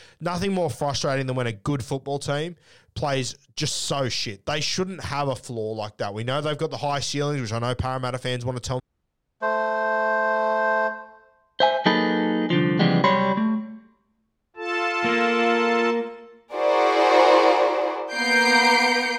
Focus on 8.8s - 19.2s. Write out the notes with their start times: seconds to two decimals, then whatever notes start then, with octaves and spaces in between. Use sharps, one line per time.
9.42 A3 C5
11.60 C5 E5 G#5
11.86 F#3 A#3 D#4 G#4 A4 B4
12.50 C2 D3 F3
12.79 C#3 E3 F3 G3 G#3 B3
13.04 C2 F#3 G3 C#5 B5 C6
13.37 A3
14.56 F4 A4 A5
15.04 A#3
16.53 E4 F#4 G#4 A#4 C5 D5
18.12 A#3 B3 A#5 G6 C7 D7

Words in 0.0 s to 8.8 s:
Nothing more frustrating than when a good football team plays just so shit. They shouldn't have a flaw like that. We know they've got the high ceilings, which I know Parramatta fans want to tell